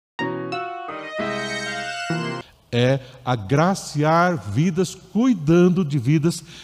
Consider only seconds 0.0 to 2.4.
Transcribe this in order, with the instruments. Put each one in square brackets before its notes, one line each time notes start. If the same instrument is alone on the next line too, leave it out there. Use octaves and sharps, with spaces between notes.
[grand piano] B2 E3 C#4 [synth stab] A#5
[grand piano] F4 [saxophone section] F#4 [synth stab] E6
[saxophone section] D3 D#3 G3 [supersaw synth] D#5 [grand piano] D#6
[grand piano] C2 G#3 D#5 [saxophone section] E5 [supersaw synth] G6 A#6 C#7
[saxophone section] F5 [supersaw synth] F#6 E7
[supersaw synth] C3 A#3 C6 [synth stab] E3 [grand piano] F3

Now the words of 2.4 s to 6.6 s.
é agraciar vidas, cuidando de vidas,